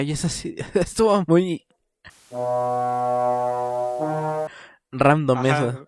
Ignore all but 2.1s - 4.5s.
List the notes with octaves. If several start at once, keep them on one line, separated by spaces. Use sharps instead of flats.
B2
D#3